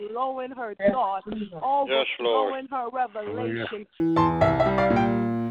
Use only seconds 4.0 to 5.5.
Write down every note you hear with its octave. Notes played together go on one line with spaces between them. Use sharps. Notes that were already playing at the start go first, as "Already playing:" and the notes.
Already playing: E3
E2 A5 C6
C2 E5
E5
G3
D5 F5
A#2
G5